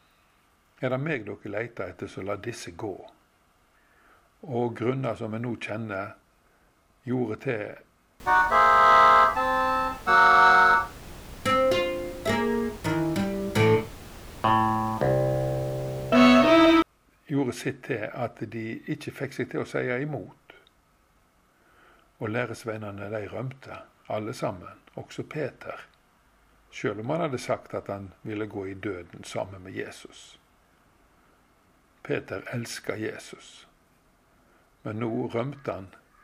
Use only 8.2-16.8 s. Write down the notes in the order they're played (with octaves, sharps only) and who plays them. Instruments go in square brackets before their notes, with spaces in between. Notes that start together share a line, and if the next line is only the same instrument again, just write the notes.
[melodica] D#4 F#4 D5 F#5
A#3 G#4 C5 E5
C4 A5
F#3 A#3 F#5 E6
[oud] C4
F4
A#3 G#4 E5
D#3 E3
G3
A2 D3 E3
[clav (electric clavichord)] A2
C2
[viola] B3 C#5 [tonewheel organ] E5
[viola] D#4 E4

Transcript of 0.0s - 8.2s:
Er det meg dere leter etter, så la disse gå. Og grunner som vi nå kjenner, gjorde til